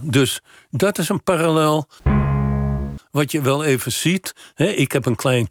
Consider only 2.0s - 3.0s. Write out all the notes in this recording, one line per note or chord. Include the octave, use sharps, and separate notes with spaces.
C#2 G#3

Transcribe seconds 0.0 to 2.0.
dus dat is een parallel